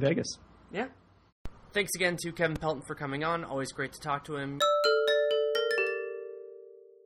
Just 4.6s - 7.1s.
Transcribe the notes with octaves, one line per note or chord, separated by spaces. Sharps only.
D5 E6
A4 F6
D5 A6
A4
A#4 A#6
A6
G4
A6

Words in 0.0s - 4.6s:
Vegas. Yeah. Thanks again to Kevin Pelton for coming on. Always great to talk to him.